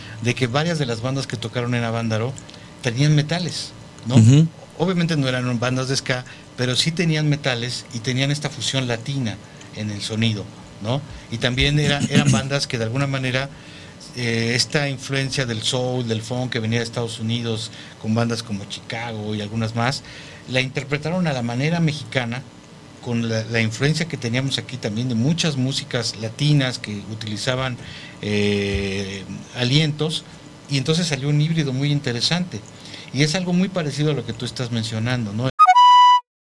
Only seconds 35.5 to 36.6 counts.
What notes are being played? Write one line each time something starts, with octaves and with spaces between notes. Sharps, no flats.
D#6
F#5
B5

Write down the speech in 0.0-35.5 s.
de que varias de las bandas que tocaron en Avándaro tenían metales, ¿no? Obviamente no eran bandas de ska, pero sí tenían metales y tenían esta fusión latina en el sonido, ¿no? Y también era- eran bandas que de alguna manera eh, esta influencia del soul, del funk que venía de Estados Unidos, con bandas como Chicago y algunas más, la interpretaron a la manera mexicana, con la, la influencia que teníamos aquí también de muchas músicas latinas que utilizaban eh, alientos, y entonces salió un híbrido muy interesante. Y es algo muy parecido a lo que tú estás mencionando, ¿no?